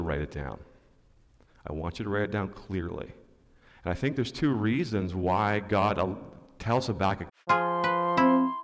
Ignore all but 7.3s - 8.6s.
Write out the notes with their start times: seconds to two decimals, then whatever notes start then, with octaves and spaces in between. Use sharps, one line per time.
7.49 F3 F4 G#4 C6
7.84 B4
8.17 C4 E4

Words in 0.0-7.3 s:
to write it down. I want you to write it down clearly. And I think there's two reasons why God uh, tells Habakkuk